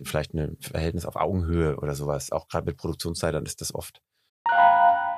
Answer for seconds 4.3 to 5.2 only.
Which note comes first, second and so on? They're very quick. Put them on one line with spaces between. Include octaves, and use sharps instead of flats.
A#5 F#6 F5 G5 B5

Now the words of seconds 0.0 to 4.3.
Vielleicht ein Verhältnis auf Augenhöhe oder sowas. Auch gerade mit Produktionsleitern ist das oft,